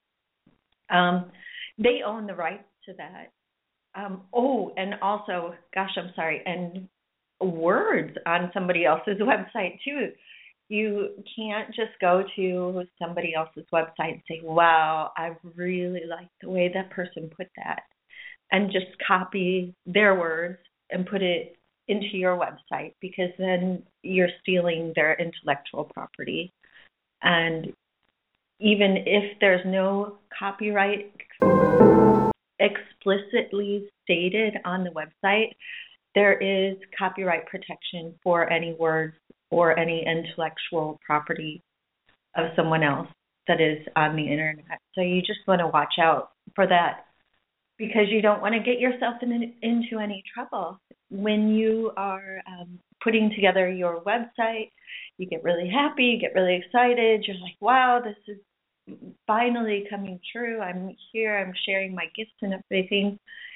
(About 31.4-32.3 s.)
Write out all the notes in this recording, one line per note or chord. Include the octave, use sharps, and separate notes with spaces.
G2 D#3 F#3 C5
B4
C#2 C3 E3 A3 A4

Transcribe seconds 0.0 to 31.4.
Um, they own the rights to that. Um, oh, and also, gosh, I'm sorry, and words on somebody else's website too. You can't just go to somebody else's website and say, "Wow, I really like the way that person put that," and just copy their words and put it into your website because then you're stealing their intellectual property. And even if there's no copyright